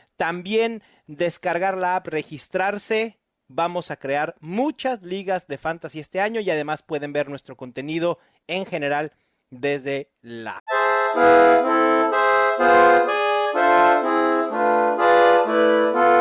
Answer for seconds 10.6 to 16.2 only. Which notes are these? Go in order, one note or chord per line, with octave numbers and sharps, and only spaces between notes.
G#4 C5 E5 A5
B3 E4 G#4 B4 F5
C4 E4 A4
G#4 C5 E5
B3 F4 G#4 C5
G#4 D5 G#5
D4 F4 A4 C5 E5
C4 E4 G#4
A3 D4 F4 B4
F4 G#4 B4 D5 A5
A3 E4 B4 D5
B3 F4 A4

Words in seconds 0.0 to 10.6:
También descargar la app, registrarse. Vamos a crear muchas ligas de fantasy este año y además pueden ver nuestro contenido en general desde la